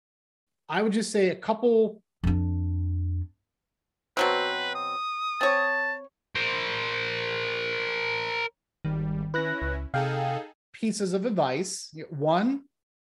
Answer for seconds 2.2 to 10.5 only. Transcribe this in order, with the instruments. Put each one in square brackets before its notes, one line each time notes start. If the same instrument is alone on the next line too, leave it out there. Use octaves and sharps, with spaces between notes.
[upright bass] F2 D4
[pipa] B2 F#3 C4 [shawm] B4
[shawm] D#6
[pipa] C4 C#5 [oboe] A5
[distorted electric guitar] A#4 C5
[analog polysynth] G#1 G3 [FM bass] D#3
[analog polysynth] C#4 E4 [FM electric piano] B4 F#6 A#6
[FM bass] C#2
[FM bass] C3 [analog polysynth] D#4 G#4 A4 [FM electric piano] F5 G5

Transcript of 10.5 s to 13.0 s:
pieces of advice. One,